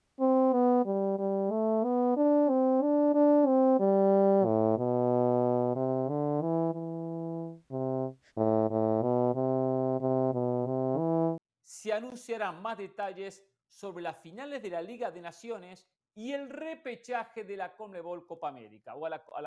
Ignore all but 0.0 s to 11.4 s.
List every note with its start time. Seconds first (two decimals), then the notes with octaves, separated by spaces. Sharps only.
0.20 C4
0.53 B3
0.86 G3
1.19 G3
1.51 A3
1.84 B3
2.17 D4
2.49 C4
2.82 D4
3.14 D4
3.47 C4
3.80 G3
4.45 A2
4.78 B2
5.76 C3
6.09 D3
6.42 E3
6.74 E3
7.71 C3
8.37 A2
8.71 A2
9.02 B2
9.35 C3
10.01 C3
10.33 B2
10.67 C3
10.98 E3